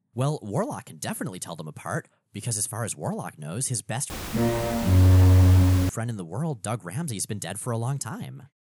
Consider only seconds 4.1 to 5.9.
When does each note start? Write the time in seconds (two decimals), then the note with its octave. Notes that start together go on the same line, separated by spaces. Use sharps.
4.35 A#2
4.84 F#2